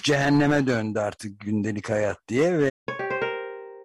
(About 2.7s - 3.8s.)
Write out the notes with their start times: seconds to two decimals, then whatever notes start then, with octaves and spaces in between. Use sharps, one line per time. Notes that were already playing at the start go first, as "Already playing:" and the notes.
2.88 C#5
2.99 G4
3.10 C5
3.22 A#4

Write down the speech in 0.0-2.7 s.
cehenneme döndü artık gündelik hayat diye ve